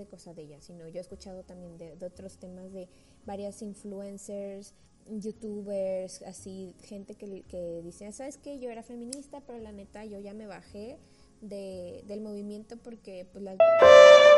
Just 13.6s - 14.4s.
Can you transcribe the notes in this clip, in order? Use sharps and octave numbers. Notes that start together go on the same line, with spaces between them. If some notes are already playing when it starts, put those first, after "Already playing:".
Already playing: E5
C5 D5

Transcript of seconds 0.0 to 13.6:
de cosa de ella, sino yo he escuchado también de, de otros temas de varias influencers youtubers, así, gente que, que dice, ¿sabes qué? Yo era feminista, pero la neta yo ya me bajé de, del movimiento porque pues las